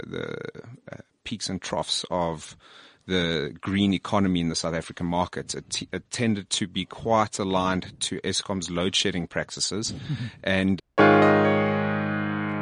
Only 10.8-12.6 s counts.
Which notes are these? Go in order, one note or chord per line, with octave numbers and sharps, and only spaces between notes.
G#2 D#3 G#3 F4 C#5
D#5
C#5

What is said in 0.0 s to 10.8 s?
the uh, peaks and troughs of the green economy in the South African market. It, t- it tended to be quite aligned to Eskom's load shedding practices, and